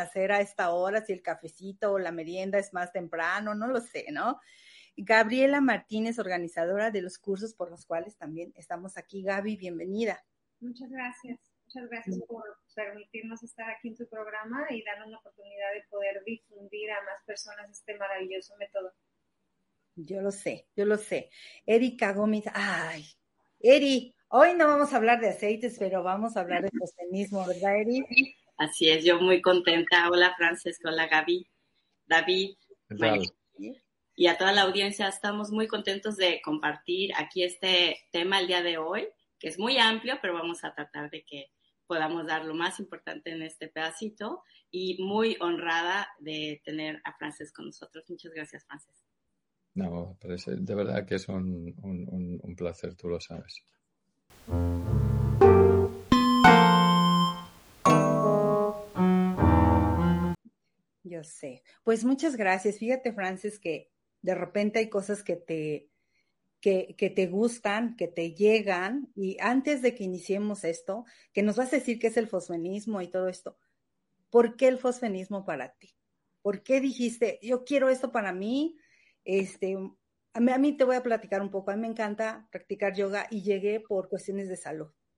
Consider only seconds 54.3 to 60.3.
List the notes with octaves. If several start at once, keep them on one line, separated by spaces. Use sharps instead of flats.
F2
C#2 A2
F#2 A#3 G4 A4
B3 C6
F3 A#3 A4 C5 F#5
D#3 G3 A3 B3 E5 C#6
G#3
F#3
E2 G#2
F3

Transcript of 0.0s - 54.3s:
hacer a esta hora, si el cafecito o la merienda es más temprano, no lo sé, ¿no? Gabriela Martínez, organizadora de los cursos por los cuales también estamos aquí. Gaby, bienvenida. Muchas gracias. Muchas gracias por permitirnos estar aquí en tu programa y darnos la oportunidad de poder difundir a más personas este maravilloso método. Yo lo sé, yo lo sé. Erika Gómez, ay, Eri, hoy no vamos a hablar de aceites, pero vamos a hablar de sostenismo, ¿verdad, Eri? Así es, yo muy contenta. Hola, Francesca, hola, Gaby, David. y a toda la audiencia, estamos muy contentos de compartir aquí este tema el día de hoy, que es muy amplio, pero vamos a tratar de que podamos dar lo más importante en este pedacito y muy honrada de tener a Frances con nosotros. Muchas gracias, Frances. No, de verdad que es un, un, placer, tú lo sabes.